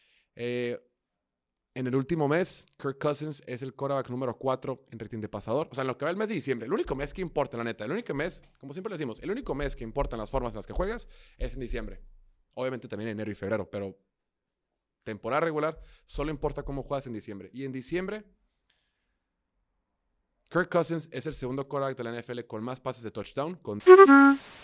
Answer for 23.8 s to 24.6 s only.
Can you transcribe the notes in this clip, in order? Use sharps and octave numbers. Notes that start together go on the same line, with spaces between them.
F#4
G4
C#4